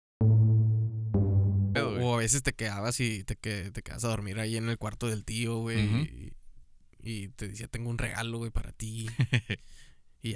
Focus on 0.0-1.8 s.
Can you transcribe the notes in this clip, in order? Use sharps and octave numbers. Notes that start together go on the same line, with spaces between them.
A2
G2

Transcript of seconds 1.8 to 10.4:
ese pedo, güey. o a veces te quedabas y te, que, te quedas a dormir ahí en el cuarto del tío, güey. Y, y te decía, tengo un regalo, güey, para ti. y